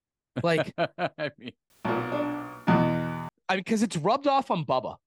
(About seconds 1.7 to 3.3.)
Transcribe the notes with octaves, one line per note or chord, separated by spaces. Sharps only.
B1 A#2
D4
E2 B2